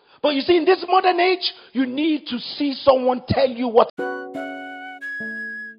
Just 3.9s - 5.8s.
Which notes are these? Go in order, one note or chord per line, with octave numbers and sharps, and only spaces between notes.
C#4 F#4 B4 F#6
C#4 E5 F#5
G#6
A3